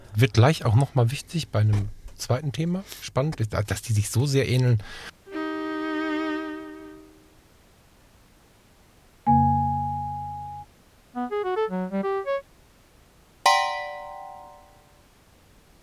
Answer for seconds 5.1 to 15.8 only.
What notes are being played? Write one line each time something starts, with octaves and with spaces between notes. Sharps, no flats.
D#4 G4
F2 C#3 A#3 G#5
B3
G#4
F#4
A4
F#3
G3
G4
C#5
D5 F#5 G5 A#5 C6 B6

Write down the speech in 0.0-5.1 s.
Wird gleich auch nochmal wichtig bei einem zweiten Thema. Spannend, dass die sich so sehr ähneln.